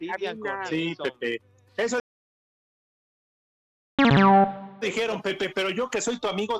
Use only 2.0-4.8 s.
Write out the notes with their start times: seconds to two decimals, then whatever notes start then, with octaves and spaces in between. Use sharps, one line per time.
3.99 C#4
4.05 A#3
4.11 C#3
4.17 G3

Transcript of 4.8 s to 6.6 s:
dijeron, Pepe, pero yo que soy tu amigo